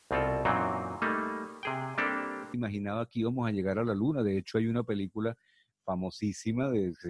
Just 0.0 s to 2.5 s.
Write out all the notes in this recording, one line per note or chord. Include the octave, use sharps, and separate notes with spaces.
C2 B2 C4 F4 A4
F#2 A#2 E3 F#3 C4 D#4
G3 A3 A#3 D#4
C3 G#4 G5
G3 A#3 C4 D4 G4 A4